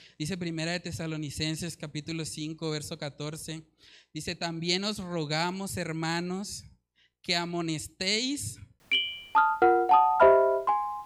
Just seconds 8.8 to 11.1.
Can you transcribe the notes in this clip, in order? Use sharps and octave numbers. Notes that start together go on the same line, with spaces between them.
D7 F#7 G7
A5 D#6 F6
F4 A#4 F#5 F6
F#5 A5 D#6
G4 C5 D#5 E5 B5 F6
G#5 C6